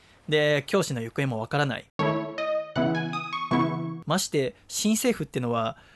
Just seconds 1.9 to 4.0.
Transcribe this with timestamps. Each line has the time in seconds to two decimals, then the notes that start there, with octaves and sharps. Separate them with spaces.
1.99 D#3 A3 E4 C#5
2.38 D#5
2.76 C#3 E3 B3 E4 F#5
2.95 G#5
3.13 D#6
3.33 C#6
3.51 C#3 E3 B3 E4 C#6